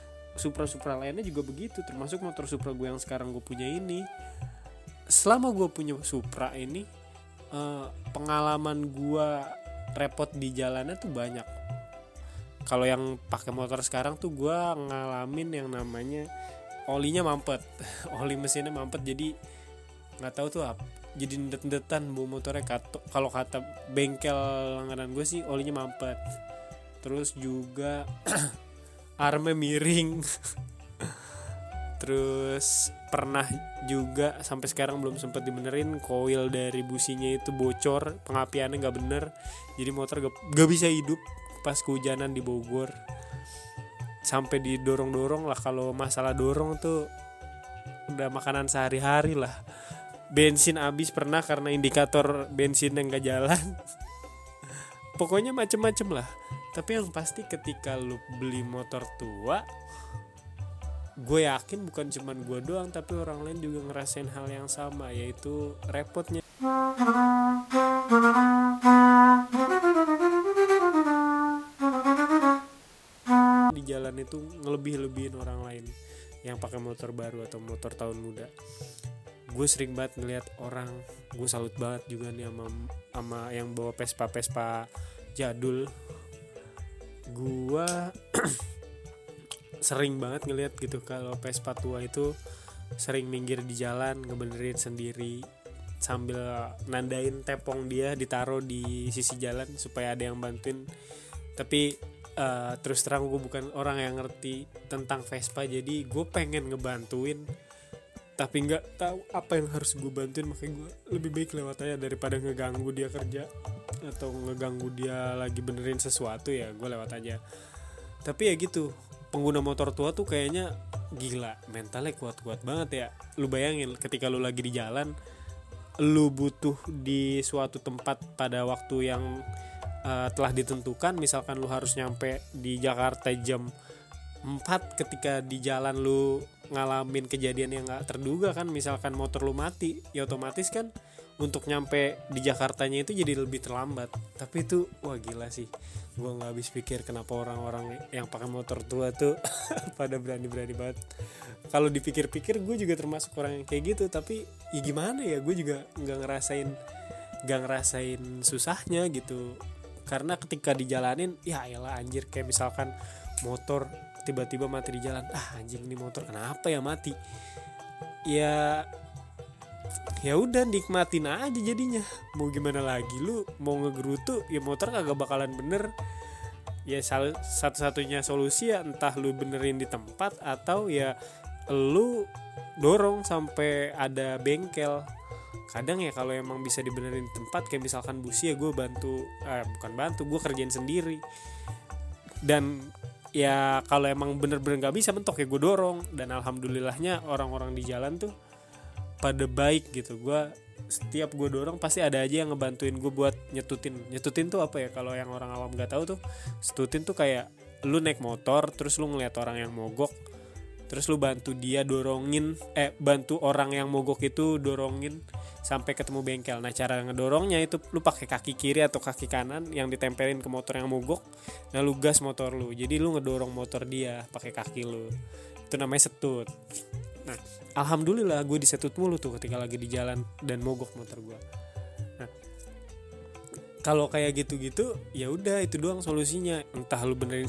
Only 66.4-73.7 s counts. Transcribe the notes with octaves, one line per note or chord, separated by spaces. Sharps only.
C4
B3
A#3
B3
C4
A#3
A#3
B3
B3
B3
C4
F#4
F4
E4
D#4
F4
F4
G4
G4
G4
F4
D#4
D4
C#4
C4
C#4
D4
D#4
C#4
B3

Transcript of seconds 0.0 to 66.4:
Supra Supra lainnya juga begitu termasuk motor Supra gue yang sekarang gue punya ini. Selama gue punya Supra ini eh, pengalaman gue repot di jalannya tuh banyak kalau yang pakai motor sekarang tuh gue ngalamin yang namanya olinya mampet. Oli mesinnya mampet jadi nggak tahu tuh apa jadi ndet-ndetan bu motornya. Kalau kata bengkel langganan gue sih olinya mampet. Terus juga armnya miring. Terus pernah juga sampai sekarang belum sempat dibenerin koil dari businya itu bocor pengapiannya nggak bener. Jadi motor gak, gak bisa hidup pas kehujanan di Bogor. Sampai didorong-dorong lah kalau masalah dorong tuh udah makanan sehari-hari lah. Bensin habis pernah karena indikator bensin yang gak jalan. Pokoknya macem-macem lah. Tapi yang pasti ketika lu beli motor tua gue yakin bukan cuman gue doang tapi orang lain juga ngerasain hal yang sama yaitu repotnya